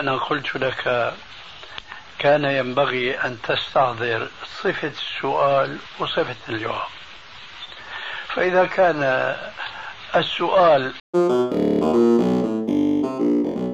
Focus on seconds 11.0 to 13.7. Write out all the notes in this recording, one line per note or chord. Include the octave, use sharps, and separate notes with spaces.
F3
B2
D1
D#2
A#2
B1
A2
G1
C3
A#1
F1
B1